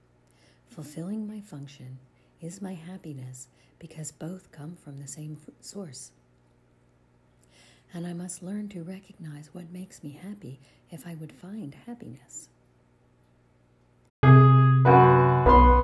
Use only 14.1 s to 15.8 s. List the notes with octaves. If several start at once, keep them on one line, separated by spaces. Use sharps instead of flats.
C3 G#4
F#2 F#4 B4
B1 B3 B4 C6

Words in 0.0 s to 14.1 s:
Fulfilling my function is my happiness because both come from the same source. And I must learn to recognize what makes me happy if I would find happiness.